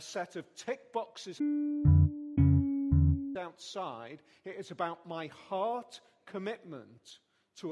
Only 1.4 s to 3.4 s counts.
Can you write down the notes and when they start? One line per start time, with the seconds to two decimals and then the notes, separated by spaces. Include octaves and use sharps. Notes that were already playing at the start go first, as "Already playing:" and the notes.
Already playing: D4
1.85 F2 D3
2.38 F2 C#3 C#4
2.92 E2 D3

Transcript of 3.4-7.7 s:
outside, it is about my heart commitment to